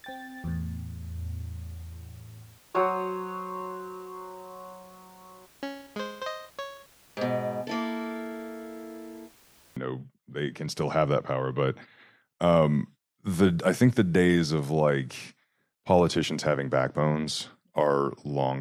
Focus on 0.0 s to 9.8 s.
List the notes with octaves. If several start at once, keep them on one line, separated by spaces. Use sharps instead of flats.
C4 G5 A6
E2 A2
F#3 C5 C#5 D#6
C#4
G#3 C5
C5 D#5
C#5
G#2 B2
A#3 E4 A4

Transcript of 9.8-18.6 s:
know, they can still have that power, but um the I think the days of like politicians having backbones are long